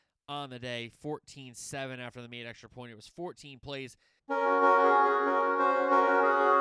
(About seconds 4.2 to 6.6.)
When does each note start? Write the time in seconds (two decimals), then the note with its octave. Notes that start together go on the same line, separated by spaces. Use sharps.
4.29 C#4 A#4
4.45 F#4
4.62 C#4 A#4
4.78 F#4
4.84 G#4
4.94 C#4
5.04 G#4
5.10 F#4
5.26 C#4 A#4
5.42 F#4
5.59 C#4 C5
5.75 F#4
5.90 C#4 A#4
6.07 F#4
6.23 C#4 G#4
6.39 F#4